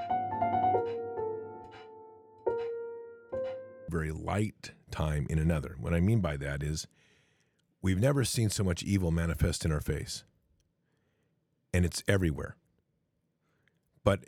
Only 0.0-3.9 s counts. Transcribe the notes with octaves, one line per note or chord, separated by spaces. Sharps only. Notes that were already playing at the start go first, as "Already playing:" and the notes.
Already playing: F5
F#5
A5
F5
F#5
F#5
A#4
A4
A#4
C5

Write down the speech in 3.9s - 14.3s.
very light time in another. What I mean by that is we've never seen so much evil manifest in our face, and it's everywhere. But